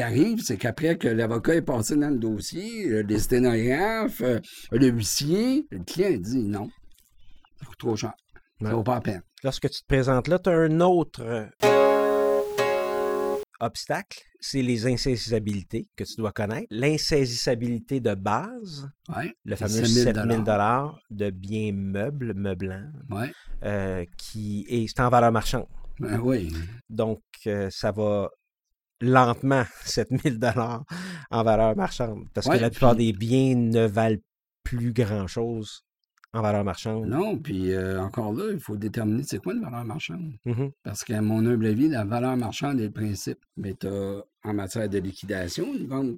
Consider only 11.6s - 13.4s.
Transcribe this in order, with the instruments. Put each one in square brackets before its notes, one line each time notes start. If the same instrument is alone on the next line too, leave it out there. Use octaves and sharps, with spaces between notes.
[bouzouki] G#3 C#4 F#4 C#5 [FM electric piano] G#4
[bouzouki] G#3 C#4 F#4 C#5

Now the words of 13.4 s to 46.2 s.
obstacle, c'est les insaisissabilités que tu dois connaître. L'insaisissabilité de base, Ouais. le fameux 7 000 7 000 de biens meubles, meublants, Ouais. euh, qui est, c'est en valeur marchande. Ben oui. Donc, euh, ça va lentement, 7 000 en valeur marchande. Parce Ouais, que la plupart puis- des biens ne valent plus grand-chose en valeur marchande. Non, puis euh, encore là, il faut déterminer c'est quoi une valeur marchande. Mhm. Parce qu'à mon humble avis, la valeur marchande est le principe. Mais tu as en matière de liquidation une vente